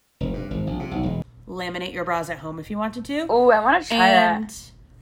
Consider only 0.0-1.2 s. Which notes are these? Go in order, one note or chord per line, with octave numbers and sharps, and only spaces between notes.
F1
G2
G#1
A#1
C3
B1
E1